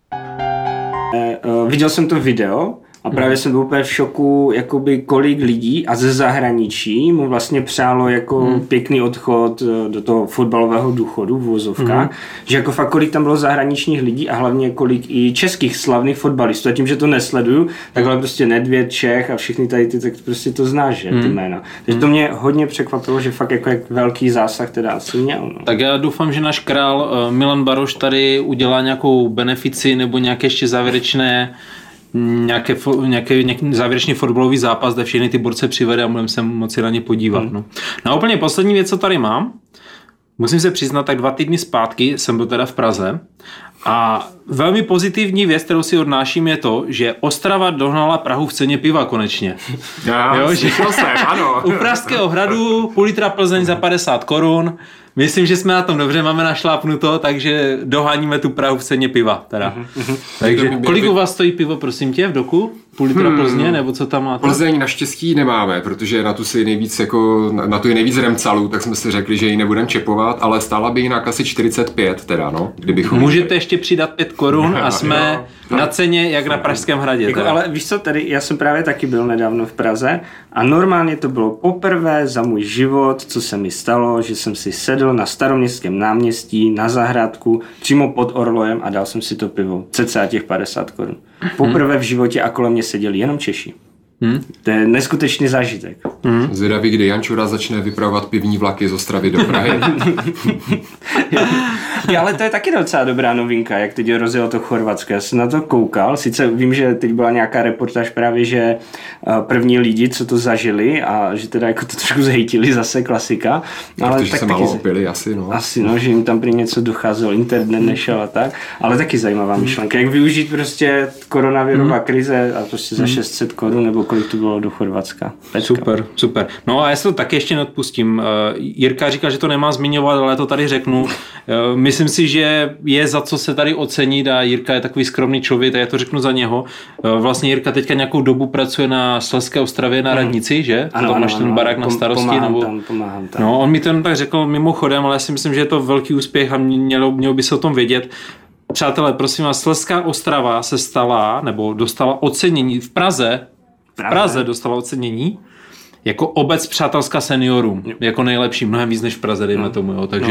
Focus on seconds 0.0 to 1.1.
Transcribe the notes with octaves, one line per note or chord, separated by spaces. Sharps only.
C3 F#5 G#5
C3 F5 G5
G3 F#5 G#5
C3 A#5 C6